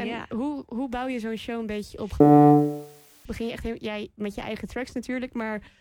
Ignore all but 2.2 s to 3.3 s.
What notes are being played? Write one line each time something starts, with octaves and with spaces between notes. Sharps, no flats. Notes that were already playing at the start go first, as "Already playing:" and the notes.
Already playing: D3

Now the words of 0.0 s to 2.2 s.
En Ja. hoe, hoe bouw je zo'n show een beetje op?